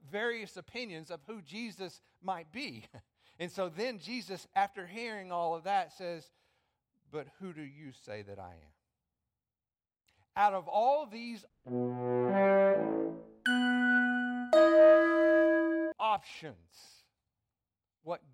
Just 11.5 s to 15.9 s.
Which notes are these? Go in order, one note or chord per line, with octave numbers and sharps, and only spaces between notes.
B2
G3
A1
B3 F#6
E4 D#5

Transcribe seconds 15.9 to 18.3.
options, what